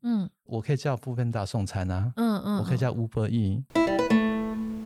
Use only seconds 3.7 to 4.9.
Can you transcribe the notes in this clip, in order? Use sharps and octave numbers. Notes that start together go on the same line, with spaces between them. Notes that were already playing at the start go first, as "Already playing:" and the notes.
E4
G3
B4
A3